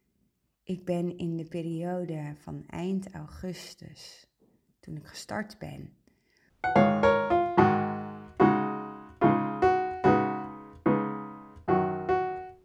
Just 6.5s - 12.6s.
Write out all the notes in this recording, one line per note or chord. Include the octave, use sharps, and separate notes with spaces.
F#5
G#2 D#3 G#3 C#5 F5
A#4 C#5
F4
G#2 D#3 G#3 F#4
C#3 G#3 D#4 F#4
C#3 G#3 D#4 F4
F#4
C#3 G#3 B3 D#4 F#4
C#3 G#3 B3 D#4
F#2 D#3 F#3 F#4
F#4